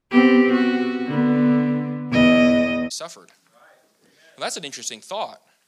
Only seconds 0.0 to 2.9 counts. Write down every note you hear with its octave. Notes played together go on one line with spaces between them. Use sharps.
B3 C4 G4
F#4
D3 B3
E2 D#5